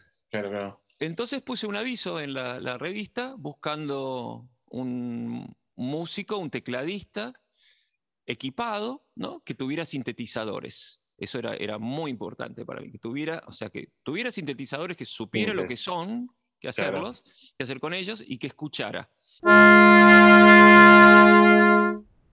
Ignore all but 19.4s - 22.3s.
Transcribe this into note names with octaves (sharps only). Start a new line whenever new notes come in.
G#3 F4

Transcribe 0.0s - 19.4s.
Claro, claro, Entonces puse un aviso en la, revista buscando un músico, un tecladista equipado, ¿no? que tuviera sintetizadores. Eso era, era muy importante para mí, que tuviera, o sea, que tuviera sintetizadores que supiera lo que son, que hacerlos, qué hacer con ellos y que escuchara